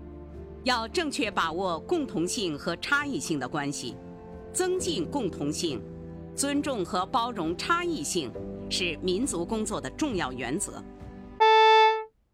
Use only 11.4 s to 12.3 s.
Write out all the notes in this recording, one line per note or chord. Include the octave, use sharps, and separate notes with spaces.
A4